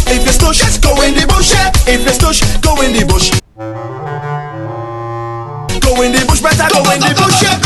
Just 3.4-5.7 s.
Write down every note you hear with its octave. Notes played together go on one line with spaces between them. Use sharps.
A2
A#2
C3
D#3
D3
D3
A2
A#2
D3